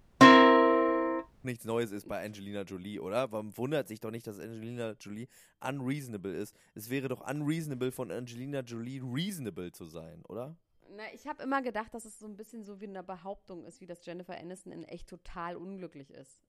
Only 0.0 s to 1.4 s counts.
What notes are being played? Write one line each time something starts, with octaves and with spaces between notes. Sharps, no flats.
C4 E4 A#4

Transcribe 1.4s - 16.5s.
nichts Neues ist bei Angelina Jolie, oder? Man wundert sich doch nicht, dass Angelina Jolie unreasonable ist. Es wäre doch unreasonable von Angelina Jolie reasonable zu sein, oder? Na, ich habe immer gedacht, dass es so ein bisschen so wie eine Behauptung ist, wie dass Jennifer Aniston in echt total unglücklich ist.